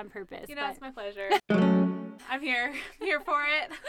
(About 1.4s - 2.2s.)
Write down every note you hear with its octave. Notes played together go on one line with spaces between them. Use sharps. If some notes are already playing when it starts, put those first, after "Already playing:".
F#3 G#3 A3 C#4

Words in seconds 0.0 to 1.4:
on purpose. You know, but... it's my pleasure.